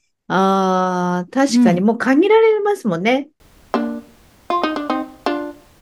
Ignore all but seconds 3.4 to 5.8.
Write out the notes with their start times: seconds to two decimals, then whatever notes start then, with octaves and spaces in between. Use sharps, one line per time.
3.74 A#3 D4
4.50 F4
4.63 D#4
4.76 D4
4.90 C4 D#4
5.26 D4 F4